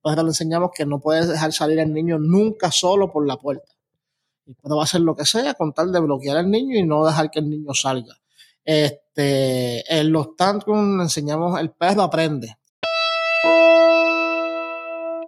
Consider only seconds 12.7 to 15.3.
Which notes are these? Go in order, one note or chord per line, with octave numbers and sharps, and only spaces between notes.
E5
E4 B4 D#6